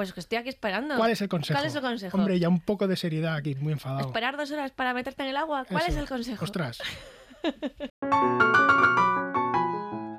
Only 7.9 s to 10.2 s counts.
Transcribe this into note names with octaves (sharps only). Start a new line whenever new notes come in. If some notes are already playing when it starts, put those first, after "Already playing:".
C#4
A5 C#6
B2
A3 C#6 F6
C#4 D6 F#6
C#6 F6
B2 C#6 D6 F6
F#3 B5 D6
C#4
B2 A5 C#6
F3 G#5 B5
G#3
A2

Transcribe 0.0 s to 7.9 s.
Pues que estoy aquí esperando. ¿Cuál es el consejo? ¿Cuál es el consejo? Hombre, ya un poco de seriedad aquí, muy enfadado. ¿Esperar dos horas para meterte en el agua? ¿Cuál Eso. es el consejo? Ostras.